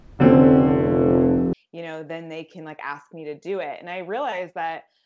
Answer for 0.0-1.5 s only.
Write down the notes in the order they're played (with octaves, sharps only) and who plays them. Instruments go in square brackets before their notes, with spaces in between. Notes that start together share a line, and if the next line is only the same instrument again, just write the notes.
[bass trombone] F1 [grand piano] D3 C4 C#4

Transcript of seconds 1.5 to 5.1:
you know, then they can like ask me to do it. And I realized that